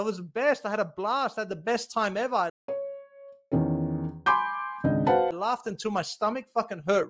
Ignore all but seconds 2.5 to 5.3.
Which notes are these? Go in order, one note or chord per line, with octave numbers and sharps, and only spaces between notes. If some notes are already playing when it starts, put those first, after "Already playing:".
C#5
E2 D#3 C#4
G#5 B5 C6 D6 G6
G#1 C#2 D4 D#5
F#4 B4 C5 F5 F#5 A5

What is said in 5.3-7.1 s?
laughed until my stomach fucking hurt